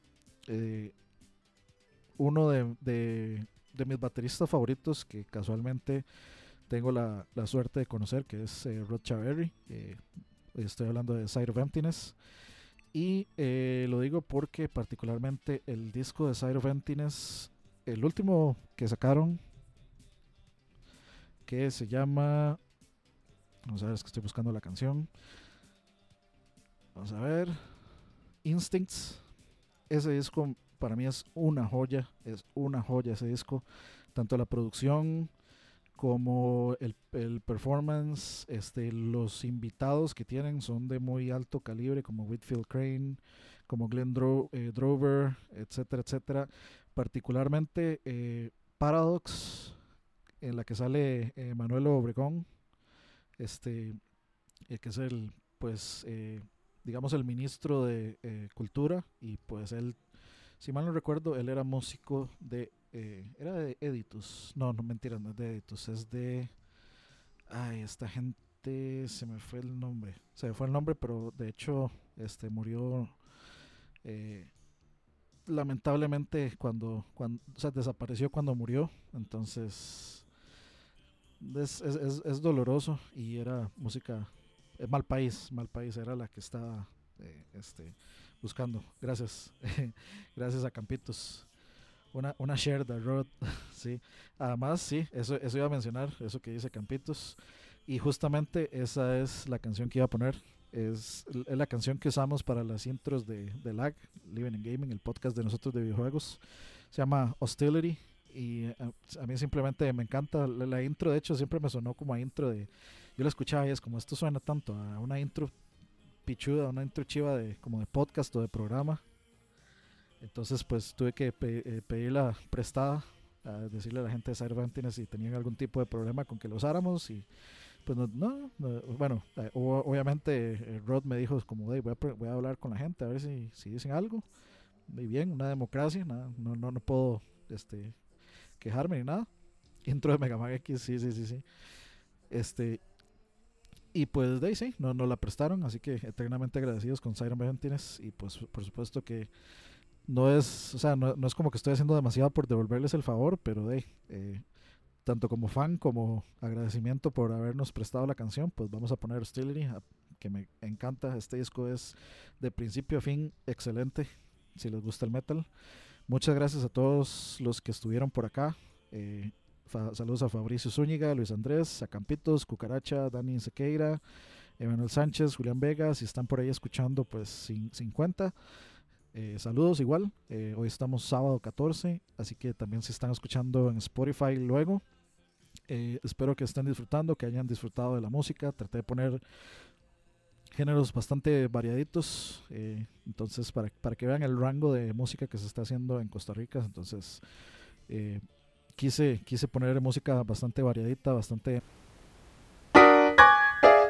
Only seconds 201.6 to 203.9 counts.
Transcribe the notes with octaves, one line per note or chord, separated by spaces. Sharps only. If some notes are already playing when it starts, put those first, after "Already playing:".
D4 F#4 A#4 D#6 B6
G#5 C#6 D6 F#6 G#6 A#6
G#4 D5 E5 F5 G#5